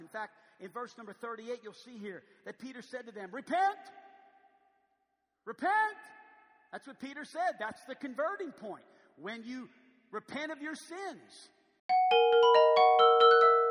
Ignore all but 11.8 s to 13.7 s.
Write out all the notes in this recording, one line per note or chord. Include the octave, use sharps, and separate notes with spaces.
F#5
A#4 G#5
A#4
B5
D#5 A#5
F#5 C#6
A#4 E6
A#4 E6
F#6
E5 E6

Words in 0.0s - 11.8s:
In fact, in verse number 38, you'll see here that Peter said to them, Repent! Repent! That's what Peter said. That's the converting point. When you repent of your sins